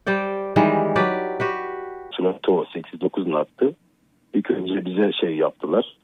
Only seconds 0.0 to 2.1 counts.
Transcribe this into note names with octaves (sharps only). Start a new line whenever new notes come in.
G3 C5 D5 G5
D#3 E3 G3 G#3
F#3 G4 B4 D5
F#4 G4 B4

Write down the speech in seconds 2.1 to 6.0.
süratı o 8-9 nattı. İlk önce bize şey yaptılar.